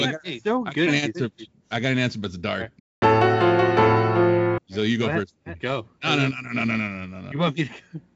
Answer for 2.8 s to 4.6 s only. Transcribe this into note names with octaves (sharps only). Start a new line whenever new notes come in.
A2 A4
F#4
F3 F4
F#4
A2 A4
F3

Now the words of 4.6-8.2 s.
So you go Go ahead. first. Go. No, no, no, no, no, no, no, no, no. You want me to go?